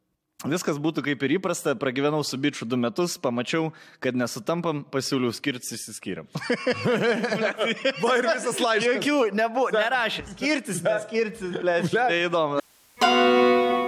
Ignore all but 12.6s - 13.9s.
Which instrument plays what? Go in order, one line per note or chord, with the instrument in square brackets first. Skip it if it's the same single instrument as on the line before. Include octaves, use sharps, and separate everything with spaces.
[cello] B3 F#4 [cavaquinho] F5 F#5 C6